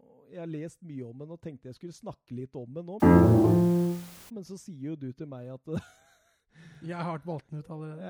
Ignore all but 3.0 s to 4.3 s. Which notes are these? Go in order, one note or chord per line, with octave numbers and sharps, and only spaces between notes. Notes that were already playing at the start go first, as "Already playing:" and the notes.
F2
A2
A#2
A2
F3